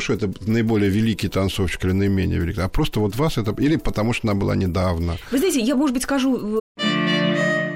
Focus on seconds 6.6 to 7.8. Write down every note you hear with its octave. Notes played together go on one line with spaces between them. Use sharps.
D3 F3 A3 D5
D5
D#5